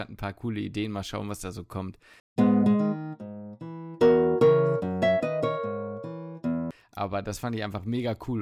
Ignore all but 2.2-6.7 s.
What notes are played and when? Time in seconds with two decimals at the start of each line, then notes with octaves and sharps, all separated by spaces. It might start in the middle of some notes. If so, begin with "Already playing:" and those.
2.38 G#2 G#3 B3
2.66 G#3
2.79 D#3
3.20 G#2
3.61 E3
4.01 E2 F#4 A#4
4.41 C#3 E3 A#4 C#5
4.82 F#2
5.02 C#5 E5
5.22 D#3 B4 D#5
5.43 A#4 C#5
5.63 G#2
6.04 E3
6.44 E2